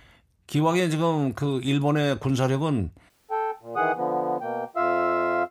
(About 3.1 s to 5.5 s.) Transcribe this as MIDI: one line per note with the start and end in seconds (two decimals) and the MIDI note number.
3.31 3.51 69
3.31 3.51 79
3.62 3.75 46
3.76 3.92 51
3.76 3.92 52
3.76 3.92 68
3.76 3.92 78
3.76 3.92 87
3.96 4.38 50
3.96 4.38 53
3.96 4.38 59
4.41 4.64 47
4.41 4.64 58
4.41 4.64 79
4.76 5.43 41
4.76 5.43 65
4.76 5.43 76
4.76 5.43 77
4.76 5.43 88